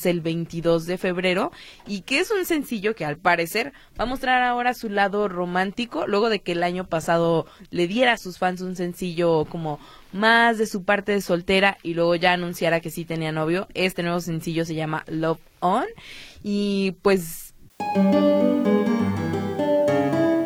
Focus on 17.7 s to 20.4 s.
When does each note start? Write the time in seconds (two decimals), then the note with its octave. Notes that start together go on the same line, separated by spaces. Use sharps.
17.80 G#5
17.95 G3
18.12 D4
18.40 B3
18.65 G#3
18.86 A#3
18.99 G2
19.16 E3
19.33 G4
19.59 D4
19.88 C#3
20.13 E4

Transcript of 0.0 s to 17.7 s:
el 22 de febrero y que es un sencillo que al parecer va a mostrar ahora su lado romántico, luego de que el año pasado le diera a sus fans un sencillo como más de su parte de soltera y luego ya anunciara que sí tenía novio. Este nuevo sencillo se llama Love On y pues